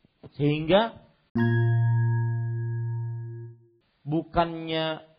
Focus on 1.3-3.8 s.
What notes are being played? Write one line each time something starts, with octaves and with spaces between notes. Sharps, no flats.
A#2 F4 A#5 G#6